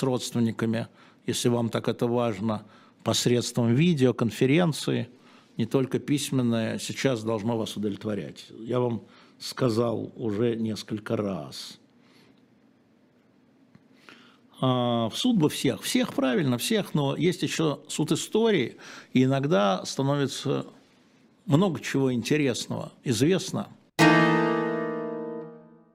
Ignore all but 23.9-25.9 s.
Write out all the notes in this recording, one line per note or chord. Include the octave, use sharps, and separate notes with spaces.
E3 A3 A#3 D#4